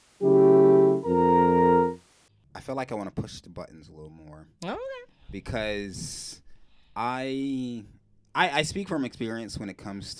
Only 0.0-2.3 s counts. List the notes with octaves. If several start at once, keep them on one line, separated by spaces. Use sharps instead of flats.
C#3 F#3 A3 C#4 E4 G4
F2 A#4 A#5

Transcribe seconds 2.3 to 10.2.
I feel like I want to push the buttons a little more. Okay. Because I, I I speak from experience when it comes